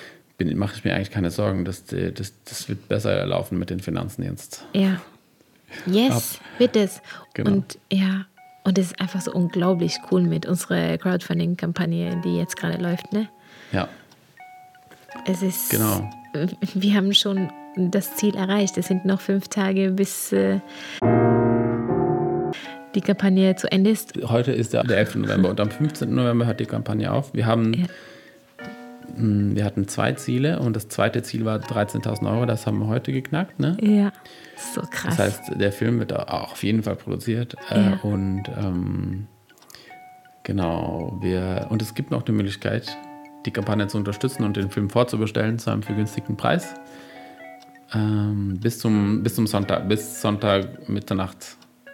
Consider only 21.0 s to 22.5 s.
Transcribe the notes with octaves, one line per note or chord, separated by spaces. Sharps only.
C2 A#2 F#3 A#3 D#4
D#2 D3 F3